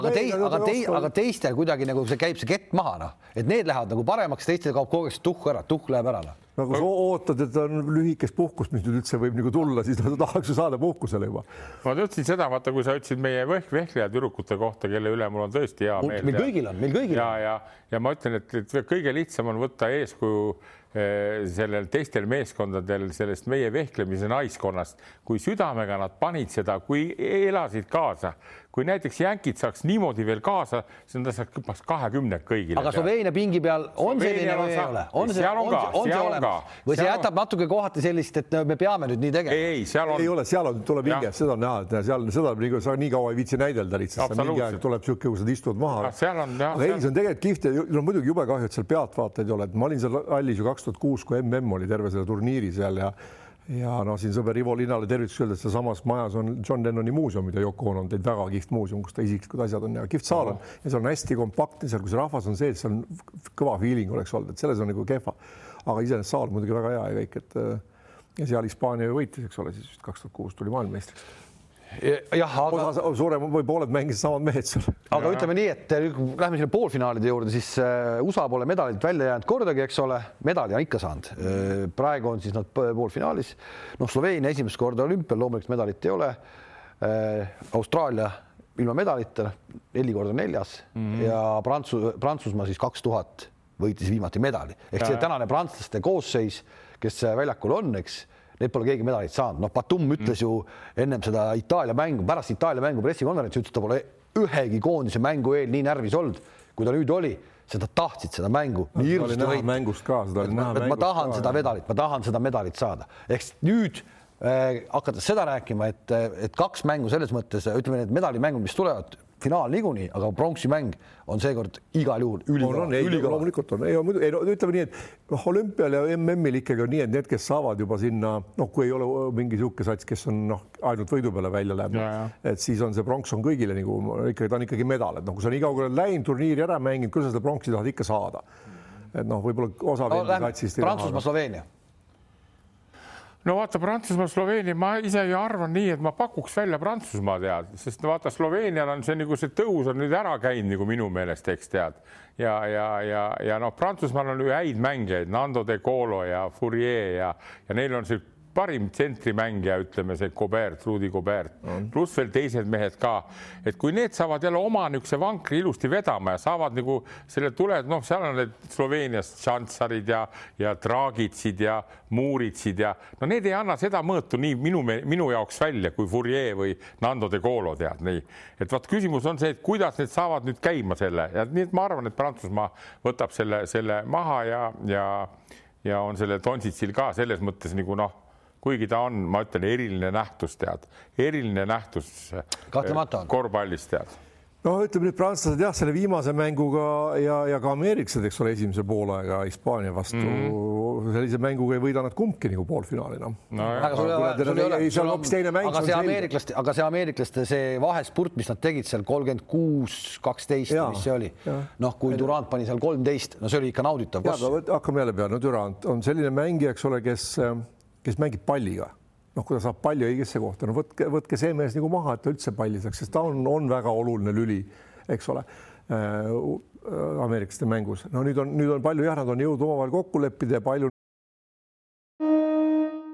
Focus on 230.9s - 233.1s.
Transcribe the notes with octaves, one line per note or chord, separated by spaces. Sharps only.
D#4